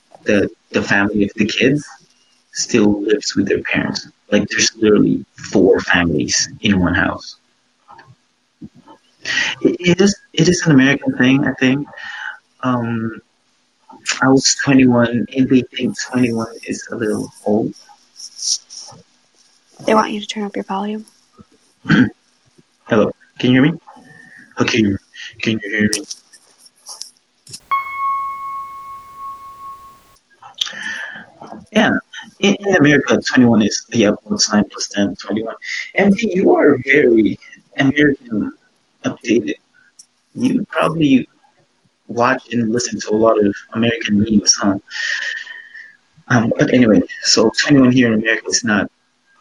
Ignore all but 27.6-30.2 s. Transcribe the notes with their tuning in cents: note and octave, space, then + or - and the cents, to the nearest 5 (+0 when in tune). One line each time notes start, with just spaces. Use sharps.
C#6 -20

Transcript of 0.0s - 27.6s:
that the family of the kids still lives with their parents. Like there's literally four families in one house. It, is it is an American thing, I think um, I was 21 and they think 21 is a little old. They want you to turn up your volume. Hello, can you hear me? Okay, can you hear me?